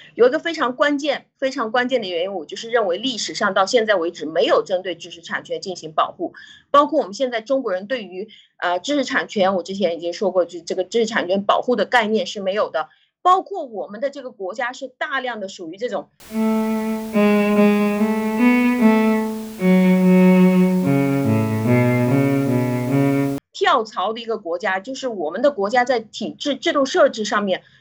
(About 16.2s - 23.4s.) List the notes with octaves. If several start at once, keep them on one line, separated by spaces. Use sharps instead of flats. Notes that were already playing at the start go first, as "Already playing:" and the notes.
A3
G#3
G#3
A3
B3
A3
F#3
F#3
C#3
A2
B2
C#3
B2
C#3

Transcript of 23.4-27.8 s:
跳槽的一个国家，就是我们的国家在体制制度设置上面，